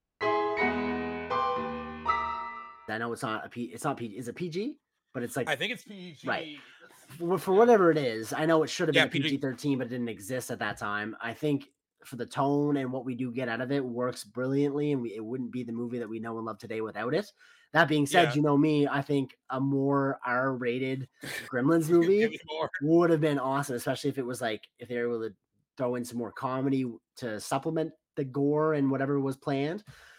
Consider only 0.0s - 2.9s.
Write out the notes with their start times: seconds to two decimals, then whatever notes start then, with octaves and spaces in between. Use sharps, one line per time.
0.21 E4 G#4 C6 B6
0.57 E2 G#3 F#5 B5 A#6 C#7
1.30 B4 G5 C6 D6
1.56 D#2
2.05 A#5 D6 E6 B6